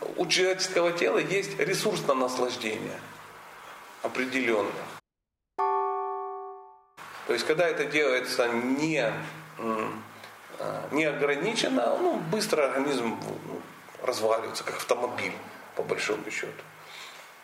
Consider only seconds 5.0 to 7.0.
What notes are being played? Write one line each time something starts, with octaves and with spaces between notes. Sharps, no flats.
G4 F#5 A5 C#6 D6